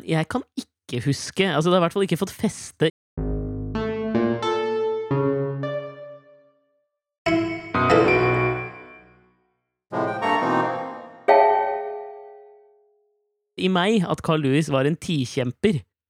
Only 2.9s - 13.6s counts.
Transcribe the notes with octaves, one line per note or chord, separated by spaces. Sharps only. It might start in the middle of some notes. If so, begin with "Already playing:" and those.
G#1
A3
A#2
A4
C#3
D5
E4 C6 C#7
F#2 B2 D#6
E3 A#3 F4 A4 D5
B1 F#4 D7
A2 C3 F3 G#3
G5
G2 A3 A#3 A4 A#5 C#6
B2 E3 A#3 C4 D#4
G#4 C#5 E5 F5 G5 A5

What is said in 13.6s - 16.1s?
i meg at Carl Lewis var en tikjemper.